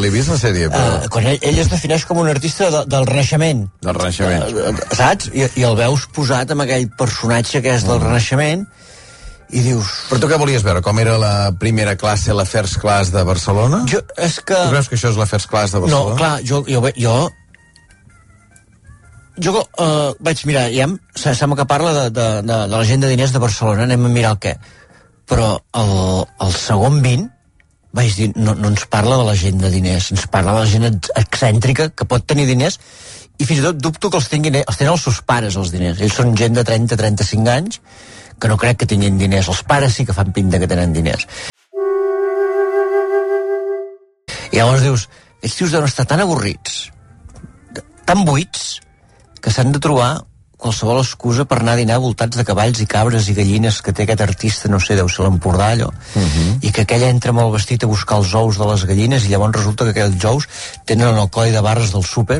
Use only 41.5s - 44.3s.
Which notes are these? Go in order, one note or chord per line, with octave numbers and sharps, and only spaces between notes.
F#4 G4 E5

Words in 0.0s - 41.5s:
l'he vist, la sèrie, però... Uh, quan ell, ell es defineix com un artista de, del Renaixement. Del Renaixement. Uh, saps? I, I el veus posat amb aquell personatge que és del Renaixement i dius... Però tu què volies veure? Com era la primera classe, la First Class de Barcelona? Jo, és que... Tu creus que això és la First Class de No, Barcelona? clar, jo, jo, jo jo uh, vaig mirar, ja em- se- sembla que parla de, de, de, de la gent de diners de Barcelona, anem a mirar el què. Però el, el segon 20 vaig dir, no, no ens parla de la gent de diners, ens parla de la gent ex- excèntrica que pot tenir diners i fins i tot dubto que els tinguin, els tenen els seus pares els diners. Ells són gent de 30-35 anys que no crec que tinguin diners. Els pares sí que fan pinta que tenen diners.